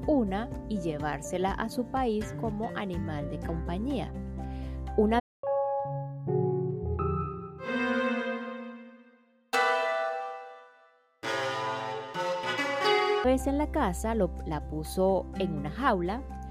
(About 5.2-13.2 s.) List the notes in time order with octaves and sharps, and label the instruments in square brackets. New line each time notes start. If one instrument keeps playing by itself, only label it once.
[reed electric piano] C#5 G#5
C#3
A#2 C#3 F3 F#4 G#4
E2 G#4
E2 D3 F3 G4 D#6 E6
[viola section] A#3 B3 C5
[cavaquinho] B4 D5 E5 G5
[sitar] A2 C3
F3
A#2
C#4
F#4 G#4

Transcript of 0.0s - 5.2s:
una y llevársela a su país como animal de compañía. Una